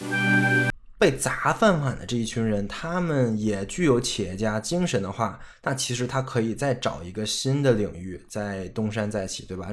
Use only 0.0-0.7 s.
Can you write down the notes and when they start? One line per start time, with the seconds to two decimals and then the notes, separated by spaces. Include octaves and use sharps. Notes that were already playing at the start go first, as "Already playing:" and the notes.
Already playing: B2 G3 D4
0.11 G5
0.38 G5